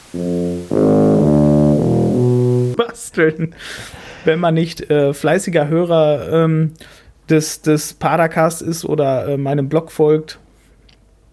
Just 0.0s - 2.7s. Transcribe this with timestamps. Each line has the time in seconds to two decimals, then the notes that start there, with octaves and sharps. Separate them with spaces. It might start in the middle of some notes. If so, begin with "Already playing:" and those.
0.13 F2
0.70 G#1
1.17 D2
1.75 E1
2.11 B2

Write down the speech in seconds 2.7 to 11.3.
basteln. Wenn man nicht äh, fleißiger Hörer ähm, des, des Padercast ist oder äh, meinem Blog folgt